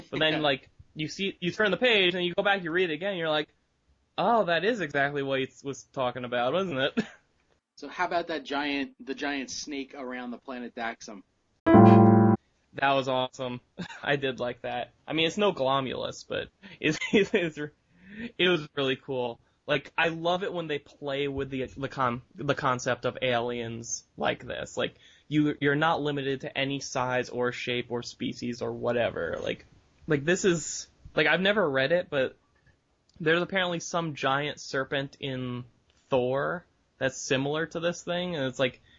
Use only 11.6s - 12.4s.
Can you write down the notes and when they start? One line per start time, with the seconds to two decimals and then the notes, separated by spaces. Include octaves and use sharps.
11.66 E4
11.73 A2 G3 F4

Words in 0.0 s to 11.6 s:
But then like you see you turn the page and you go back, you read it again, and you're like, oh, that is exactly what he was talking about, wasn't it? So how about that giant, the giant snake around the planet Daxam?